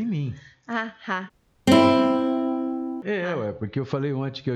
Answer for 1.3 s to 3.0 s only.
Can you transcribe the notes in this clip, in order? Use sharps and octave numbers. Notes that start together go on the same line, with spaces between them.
C4 E4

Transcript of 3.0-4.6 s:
É, ah. ué, porque eu falei ontem que eu